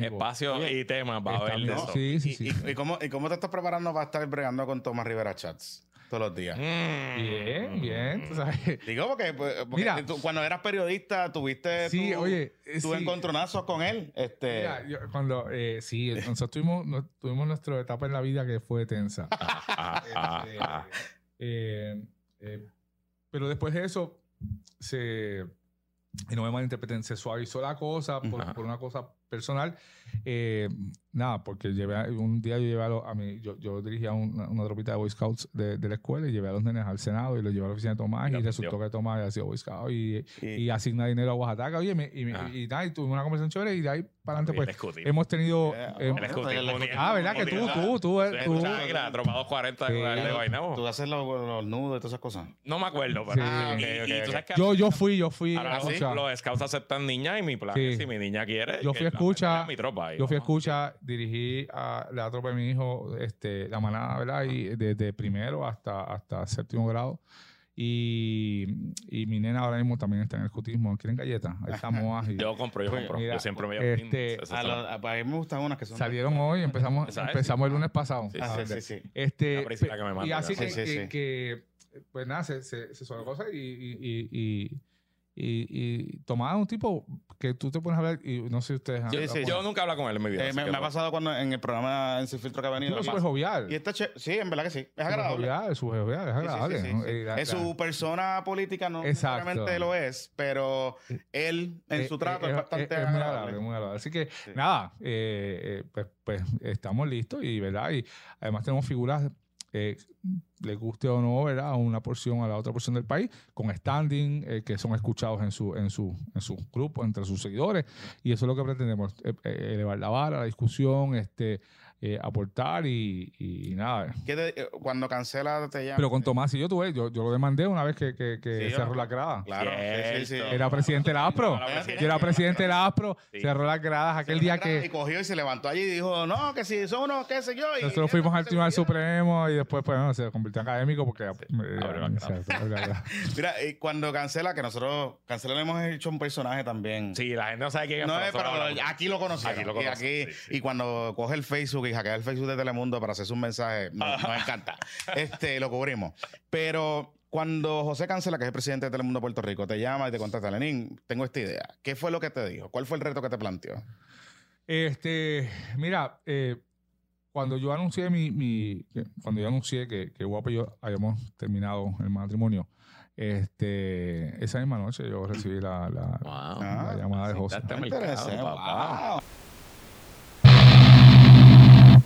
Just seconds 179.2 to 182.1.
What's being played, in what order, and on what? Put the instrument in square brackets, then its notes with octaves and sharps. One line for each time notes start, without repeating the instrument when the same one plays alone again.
[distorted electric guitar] C2 B2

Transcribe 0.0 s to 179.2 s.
espacio Oye, y temas va a haber de eso. Sí, sí, ¿Y, sí. y- y cómo, ¿Y cómo te estás preparando para estar bregando con Tomás Rivera Chats todos los días? Mm. Bien, bien. tú sabes. Digo, porque, pues, porque Mira. tú, cuando eras periodista tuviste Sí, tu, oye, eh, tus sí. encontronazos con él. Este, Mira, yo- cuando, eh, sí, nosotros tuvimos, no- tuvimos nuestra etapa en la vida que fue tensa. Este, eh, eh, pero después de eso, se, y no me malinterpreten, se suavizó la cosa por, Ajá. por una cosa personal. Eh, nada, porque llevé, a- un día yo llevé a, los- a mí, yo, yo dirigía una, una tropita de Boy Scouts de, de la escuela y llevé a los nenes al Senado y los llevé a la oficina de Tomás Y resultó que Tomás había sido Boy Scout y, y- y asigna dinero a Oaxaca. Oye, me- y, me- Ah. y, nada, y tuvimos una conversación chévere y de ahí para adelante pues hemos tenido... Yeah. eh, ah, ¿verdad? Que tú, tú, tú, Sí, tú, escucha ahí la tropa 240 de, Guaynabo. tú haces los, los nudos y todas esas cosas. No me acuerdo, pero. Ah, que Yo, yo fui, yo fui ahora sí, los scouts aceptan niñas y mi plan si mi niña quiere. Yo que fui escucha, metan a mi tropa ahí, Yo fui escucha, dirigí a la tropa de mi hijo, este, la manada, ¿verdad? Y desde primero hasta, hasta séptimo grado. Y, y mi nena ahora mismo también está en el escutismo. ¿Quieren galletas? Ahí estamos. Y Yo compro, yo compro. mira, yo siempre me llevo este, A, los- a- a mí me gustan unas que son. salieron hoy, empezamos, ¿Sabes? empezamos el lunes pasado. Sí, Ah, sí, sí, sí. Este, La que me manda, y así que, Sí, sí, que- sí. que, pues nada, se, se, se y, y, y, y, Tomás es un tipo que tú te pones a hablar y no sé si ustedes han sí, Yo él. nunca he hablado con él en mi vida. Eh, me, ha pasado cuando en el programa en Sin Filtro que ha venido. Me súper jovial. Y está sí, en verdad que sí. Es agradable. súper jovial, es Sí, sí, agradable. sí, sí, ¿no? sí. Eh, la- Es su persona política, no Exacto. necesariamente lo es, pero él en Eh, su trato eh, es bastante es muy agradable. agradable, muy agradable. Así que, Sí. nada, eh, eh, pues, pues estamos listos y, ¿verdad? Y además tenemos figuras, eh, le guste o no, ¿verdad? A una porción a la otra porción del país, con standing, eh, que son escuchados en su, en su, en su grupo, entre sus seguidores. Y eso es lo que pretendemos, eh, eh, elevar la vara, la discusión, este, eh, aportar y, y nada. ¿Qué te- eh, cuando cancela te llama. Pero con Tomás y yo tuve, yo, yo lo demandé una vez que, que, que Sí, cerró no- la grada. Claro, sí, sí, sí. Cierto. Era presidente del ASPRO. Era presidente. Yo era presidente del ASPRO, Sí. cerró las gradas aquel día Y que cogió y se levantó allí y dijo, no, que si son unos, qué sé yo. y- nosotros y fuimos al Tribunal. Supremo y después pues, bueno, se convirtió en académico porque... eh, la la grada. Mira, y cuando cancela, que nosotros, cancela le hemos hecho un personaje también. Sí, la gente no sabe quién es. No pero aquí lo conocemos. Aquí lo y, conocen, aquí, sí, sí. y cuando coge el Facebook y hackea el Facebook de Telemundo para hacer sus mensajes, nos, nos encanta. Este, lo cubrimos. Pero cuando José Cancela, que es el presidente de Telemundo Puerto Rico, te llama y te contacta, Lenín, tengo esta idea. ¿Qué fue lo que te dijo? ¿Cuál fue el reto que te planteó? Este, mira, eh, cuando yo anuncié mi, mi- que- cuando yo anuncié que, que Guapo y yo habíamos terminado el matrimonio, este, esa misma noche yo recibí la, la- Wow. Ah, la llamada de José. Está este Interesante. mercado, papá. Wow,